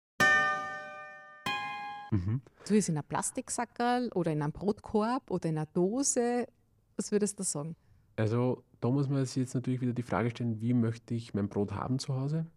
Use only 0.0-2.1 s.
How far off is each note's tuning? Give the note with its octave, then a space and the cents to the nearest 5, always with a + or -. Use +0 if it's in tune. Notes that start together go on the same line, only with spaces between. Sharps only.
D5 +40 G5 -35
G#5 -15 C6 +0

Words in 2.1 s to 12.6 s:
Mhm. Ich es in einem Plastiksackerl oder in einem Brotkorb oder in einer Dose? Was würdest du sagen? Also da muss man sich jetzt natürlich wieder die Frage stellen, wie möchte ich mein Brot haben zu Hause?